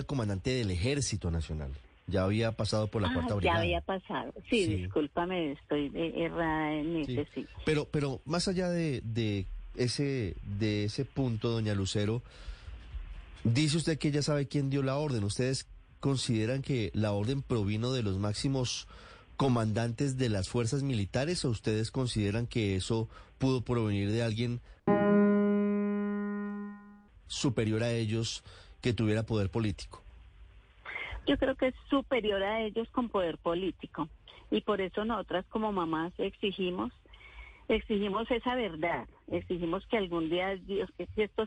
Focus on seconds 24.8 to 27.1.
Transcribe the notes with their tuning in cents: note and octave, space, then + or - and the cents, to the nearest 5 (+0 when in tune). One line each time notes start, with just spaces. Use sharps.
G#3 -25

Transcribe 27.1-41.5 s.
superior a ellos que tuviera poder político? Yo creo que es superior a ellos con poder político y por eso nosotras como mamás exigimos exigimos esa verdad, exigimos que algún día Dios que esto